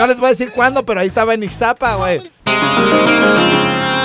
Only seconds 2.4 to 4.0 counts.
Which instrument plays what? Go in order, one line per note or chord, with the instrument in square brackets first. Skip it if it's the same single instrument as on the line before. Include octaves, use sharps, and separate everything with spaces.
[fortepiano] C3 [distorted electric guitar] G#3
[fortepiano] C#3
G3 A#3
C4 D#4
[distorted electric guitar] A#3 [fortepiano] C4 D#4
[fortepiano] G#3 C4
[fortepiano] C#3 F3 [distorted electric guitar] C4
[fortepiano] C#3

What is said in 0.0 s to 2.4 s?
No les voy a decir cuándo, pero ahí estaba en Ixtapa, güey.